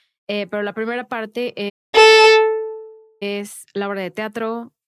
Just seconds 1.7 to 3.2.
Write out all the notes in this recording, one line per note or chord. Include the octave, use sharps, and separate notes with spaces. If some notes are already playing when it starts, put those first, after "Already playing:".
A4